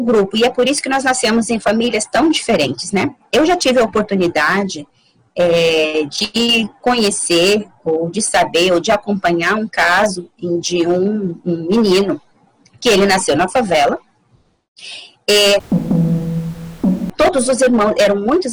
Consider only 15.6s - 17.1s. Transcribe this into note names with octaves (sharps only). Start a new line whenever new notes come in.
E3
E3
F#3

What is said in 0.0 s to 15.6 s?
grupo, e é por isso que nós nascemos em famílias tão diferentes, né? Eu já tive a oportunidade é, de conhecer, ou de saber, ou de acompanhar um caso de um, um menino que ele nasceu na favela. É,